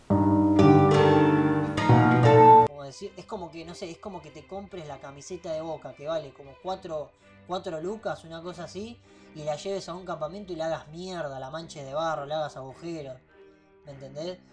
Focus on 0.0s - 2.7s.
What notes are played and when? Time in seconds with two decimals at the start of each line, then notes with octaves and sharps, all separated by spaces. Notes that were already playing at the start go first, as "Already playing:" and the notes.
0.10 G2 D#4
0.59 G2 D3 G4
0.91 D#3 A3
1.77 F3 D#4
1.89 B2 A#3
2.23 A#2 D#4 A4